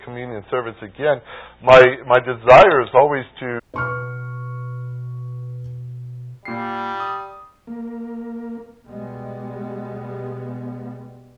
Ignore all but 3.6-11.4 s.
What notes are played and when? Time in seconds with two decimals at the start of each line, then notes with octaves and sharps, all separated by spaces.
3.74 B2 B4 C#6 F6
6.45 A#2 G3 C7
7.00 D#6
7.67 A#3
8.85 B2 G3 G#3 B3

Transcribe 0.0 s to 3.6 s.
communion service again. My my desire is always to